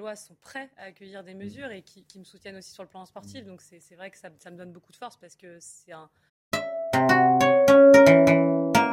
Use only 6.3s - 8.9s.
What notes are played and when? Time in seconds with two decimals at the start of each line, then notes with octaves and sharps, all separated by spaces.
6.53 E5
6.93 C3
7.09 F#4
7.41 C#5
7.68 C#4
7.94 A#4
8.06 E3
8.27 E3
8.75 A#3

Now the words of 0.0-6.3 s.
loi, sont prêts à accueillir des mesures et qui, me soutiennent aussi sur le plan sportif. Mm. Donc c'est vrai que ça, ça, me donne beaucoup de force parce que c'est un,